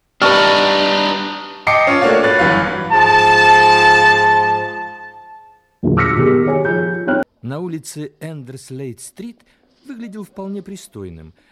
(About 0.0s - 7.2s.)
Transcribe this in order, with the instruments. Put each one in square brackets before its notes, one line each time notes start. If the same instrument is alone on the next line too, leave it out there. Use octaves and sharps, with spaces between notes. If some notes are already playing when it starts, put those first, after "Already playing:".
[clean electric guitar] G3 B4 [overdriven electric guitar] D4 D#4 [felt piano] A5 C#6 F6
[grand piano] D#5 G5 A5 D6 C7 C#7
C#4 F4
A3 A#3 D4 F#4 C#5 F5
B4 C#5 F#6 A6
G1 E3 F#3 B4 F5
[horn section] G#2 F3 A5
[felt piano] E2 A#2 D3 F#3
D6 E6 F6 A#6 B6 C#7
B2 D#3 G4 G#4
G4 G#4 C#5 G#5
F3 G6
C4 D#4 C#5 G5 F6 F#6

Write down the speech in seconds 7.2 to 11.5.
на улице Эндерслейт-стрит выглядел вполне пристойным